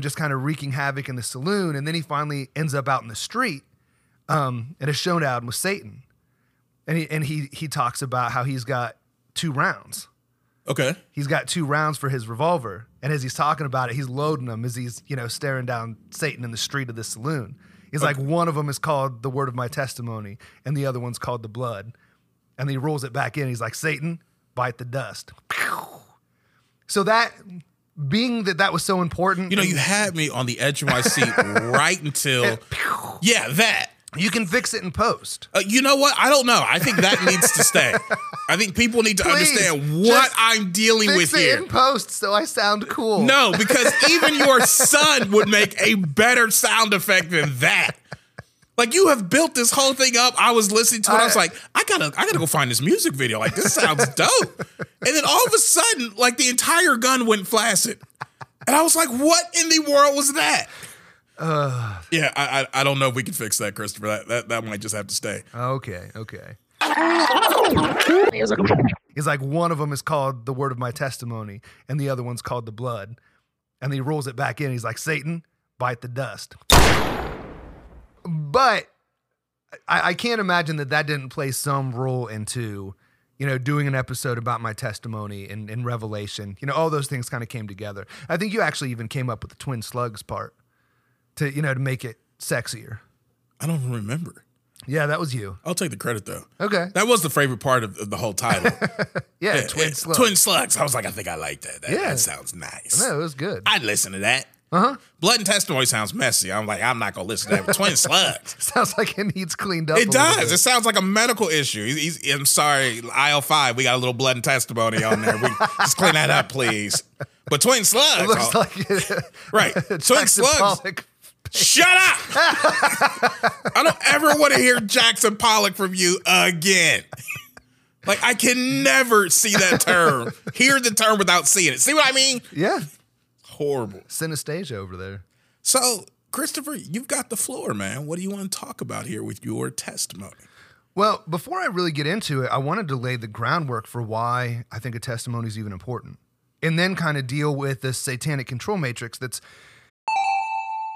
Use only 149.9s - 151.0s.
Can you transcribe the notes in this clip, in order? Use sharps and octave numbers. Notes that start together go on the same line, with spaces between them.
A5
G5
A5